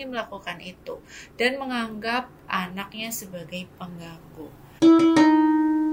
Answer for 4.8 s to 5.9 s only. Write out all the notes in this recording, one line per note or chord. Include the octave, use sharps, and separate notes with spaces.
E4
E4
D#4